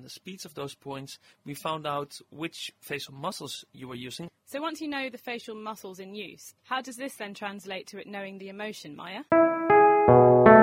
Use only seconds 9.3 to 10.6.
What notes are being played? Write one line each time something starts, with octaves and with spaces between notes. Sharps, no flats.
E4
G#4
B2
A3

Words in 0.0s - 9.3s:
the speeds of those points, we found out which facial muscles you were using. So once you know the facial muscles in use, how does this then translate to it knowing the emotion, Maja?